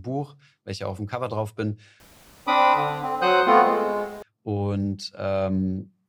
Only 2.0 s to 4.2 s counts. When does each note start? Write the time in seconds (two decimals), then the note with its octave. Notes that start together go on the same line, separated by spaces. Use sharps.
2.47 C4 D4 B5 D6 D#6
2.76 D3
3.03 C4
3.22 F#3 C5 F#5 D#6 F#6 G6
3.47 A3 B3 C4 F4
3.65 G#3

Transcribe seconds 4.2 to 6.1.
Und ähm,